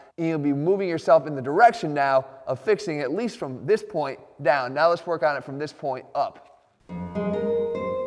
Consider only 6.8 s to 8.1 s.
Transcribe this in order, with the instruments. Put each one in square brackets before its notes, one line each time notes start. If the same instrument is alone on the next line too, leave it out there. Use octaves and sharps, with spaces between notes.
[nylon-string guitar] F2
G#3
A#4
C5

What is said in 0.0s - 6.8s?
and you'll be moving yourself in the direction now of fixing at least from this point down. Now let's work on it from this point up.